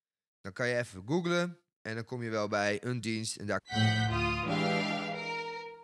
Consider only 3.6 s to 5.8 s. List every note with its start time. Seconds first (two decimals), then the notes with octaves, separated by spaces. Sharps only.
3.70 A#1 A2 F#5 G6 B6
4.09 D2 F4 D#6
4.45 E3 G#3 D4 G4 F5
5.13 A#4